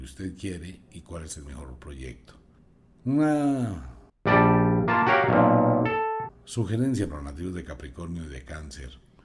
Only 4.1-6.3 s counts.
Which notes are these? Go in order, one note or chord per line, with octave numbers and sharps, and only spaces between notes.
A#1 G3 D5 A5
A#3 F4 A5
F#4 G4 A#4 C#5 F5
B1 A#2
A4